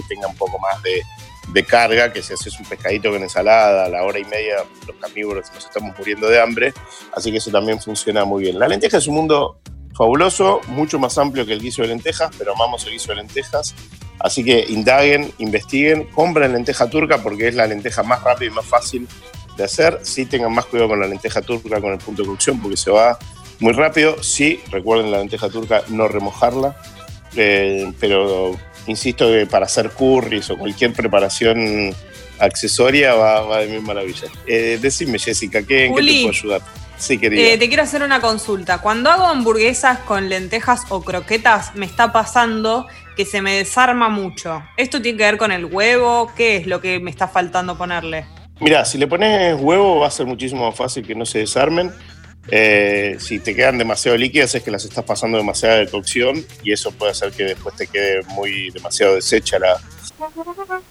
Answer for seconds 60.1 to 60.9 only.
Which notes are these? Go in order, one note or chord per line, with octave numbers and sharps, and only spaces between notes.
D#4
E4
F4
G4
F#4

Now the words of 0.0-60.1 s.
tenga un poco más de, carga, que si haces un pescadito con ensalada, a la hora y media los carnívoros nos estamos muriendo de hambre, así que eso también funciona muy bien. La lenteja es un mundo fabuloso, mucho más amplio que el guiso de lentejas, pero amamos el guiso de lentejas. Así que indaguen, investiguen, compren lenteja turca porque es la lenteja más rápida y más fácil de hacer. Sí tengan más cuidado con la lenteja turca, con el punto de cocción, porque se va muy rápido. Sí, recuerden la lenteja turca, no remojarla. Eh, pero insisto que para hacer curries o cualquier preparación accesoria va, va de mil maravillas. Eh, decime, Jessica, ¿qué, ¿en qué te puedo ayudar? Sí, querida. Eh, te quiero hacer una consulta. Cuando hago hamburguesas con lentejas o croquetas, me está pasando que se me desarma mucho. ¿Esto tiene que ver con el huevo? ¿Qué es lo que me está faltando ponerle? Mira, si le pones huevo va a ser muchísimo más fácil que no se desarmen. Eh, si te quedan demasiado líquidas es que las estás pasando demasiada de cocción y eso puede hacer que después te quede muy demasiado deshecha la,